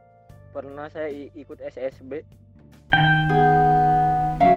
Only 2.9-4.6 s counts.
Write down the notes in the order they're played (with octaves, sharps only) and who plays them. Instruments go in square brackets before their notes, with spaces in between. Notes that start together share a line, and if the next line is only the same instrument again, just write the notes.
[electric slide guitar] D#3 [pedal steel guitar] G5
[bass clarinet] B3 [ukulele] G#4
[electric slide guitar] F#3 G3 C#4 [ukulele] E5 F5 A#5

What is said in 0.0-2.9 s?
pernah saya ikut SSB